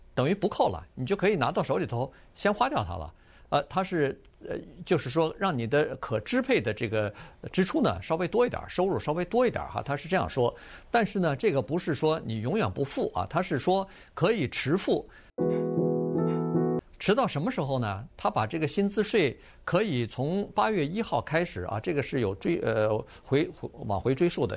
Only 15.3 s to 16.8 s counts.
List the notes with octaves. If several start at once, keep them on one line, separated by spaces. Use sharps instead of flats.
E3 G#3 B3 F#4 B4
E3 G#3 B3 F#4 B4
E3 B3 F#4 A4
E3 B3 F#4 A4